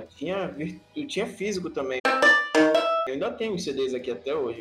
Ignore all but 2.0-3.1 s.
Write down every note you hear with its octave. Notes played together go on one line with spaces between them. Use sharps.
C4
D5
D#3
E5